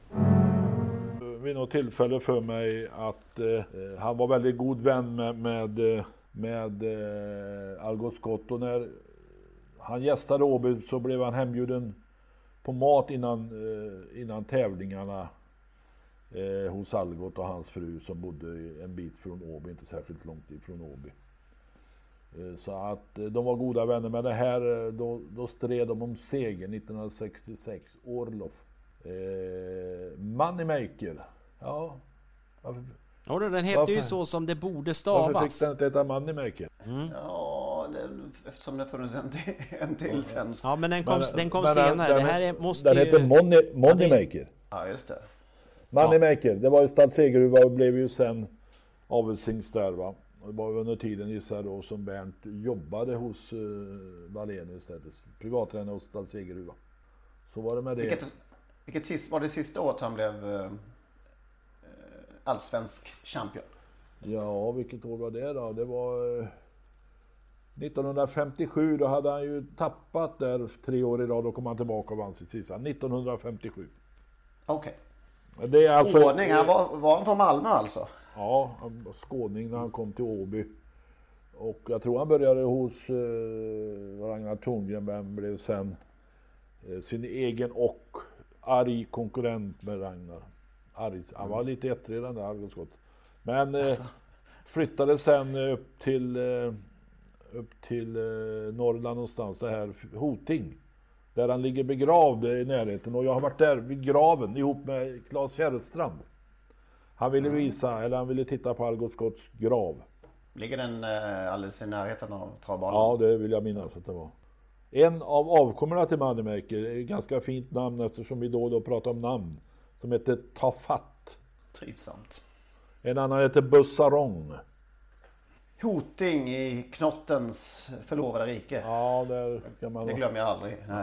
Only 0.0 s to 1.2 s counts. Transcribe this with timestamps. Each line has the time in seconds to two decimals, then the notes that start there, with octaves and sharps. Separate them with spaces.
0.12 G2 C#3 F#3 G#3 A3
0.61 A#2 A#3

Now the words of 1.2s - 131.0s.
vid något tillfälle för mig att eh, eh, han var väldigt god vän med, med, med eh, Algot Scott och när han gästade Åby så blev han hembjuden på mat innan, eh, innan tävlingarna eh, hos Algot och hans fru som bodde en bit från Åby, inte särskilt långt ifrån Åby. Eh, Så att eh, de var goda vänner. Men det här, eh, då, då stred de om seger 1966. Orlof. Eh, Moneymaker. Ja. Varför, Ja, då, den heter ju Varför? så som det borde varför stavas. fick den inte heta Moneymaker? Ja, det, eftersom det funnits en till, en till sen. Ja, men den kom, Men- den kom men senare. den- det här är, måste Den ju... heter Money, Moneymaker. Ja, just det. Moneymaker. Det var ju Stad Segeruva och blev ju sen avelshingst där va. Och det var under tiden gissar jag då som Bernt jobbade hos uh, Wallenius istället. Privattränare hos Stad Segeruva. Så var det med det. Vilket, vilket sist, var det sista året han blev eh, eh, allsvensk champion? Ja, vilket år var det då? Det var eh, 1957. Då hade han ju tappat där tre år i rad. Då kom han tillbaka och vann sitt sista. 1957. Okej. Men Det är alltså... Skåning, han var, var han från Malmö alltså? Ja, han var skåning när han kom till Åby. Och jag tror han började hos eh, Ragnar Thorngren men blev sen eh, sin egen och arg konkurrent med Ragnar. Arg. Han var lite ettrig den där Algot Scott. Men eh, flyttade sen upp till, eh, upp till eh, Norrland någonstans, det här Hoting. Där han ligger begravd i närheten och jag har varit där vid graven ihop med Claes Fjärrstrand. Han ville visa, eller han ville titta på Algot Scotts grav. Ligger den eh, alldeles i närheten av travbanan? Ja, det vill jag minnas att det var. En av avkommorna till Moneymaker, ganska fint namn eftersom vi då och då pratar om namn, som heter Tafatt. Trivsamt. En annan heter Bussarong. Hoting i Knottens förlovade rike. Ja, där ska man Det glömmer jag aldrig när